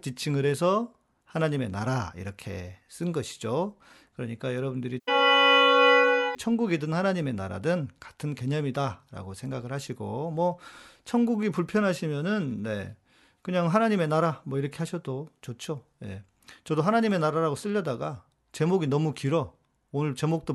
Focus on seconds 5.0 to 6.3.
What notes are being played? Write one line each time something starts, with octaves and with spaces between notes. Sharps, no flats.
C#4 B4